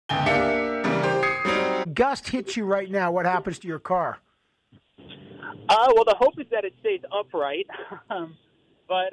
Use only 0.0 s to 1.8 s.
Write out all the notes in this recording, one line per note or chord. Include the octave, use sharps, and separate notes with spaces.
G1 C#2 G5 G#5 G7
A#3 D4 G4 E5 F5 C#7
C#3 E3 G3 A#4
G4 C5
D#6 G#6 C7 C#7
F#3 G3 C4 D#4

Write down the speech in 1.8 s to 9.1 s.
gust hits you right now, what happens to your car? Uh, well, the hope is that it stays upright, um, but